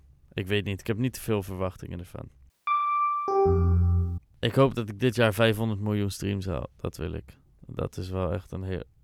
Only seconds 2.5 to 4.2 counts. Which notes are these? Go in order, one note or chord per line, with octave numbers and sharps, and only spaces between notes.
D6
G4
F2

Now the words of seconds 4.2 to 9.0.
Ik hoop dat ik dit jaar 500 miljoen streams haal. Dat wil ik. Dat is wel echt een